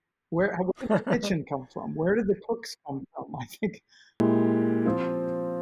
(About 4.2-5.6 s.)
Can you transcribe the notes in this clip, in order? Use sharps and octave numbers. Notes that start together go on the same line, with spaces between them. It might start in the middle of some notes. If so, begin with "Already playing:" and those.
Already playing: A#2 G#3 E4 G4
F3 C4 F4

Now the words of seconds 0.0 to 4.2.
Where, where did the kitchen come from? Where did the cooks come from? I think,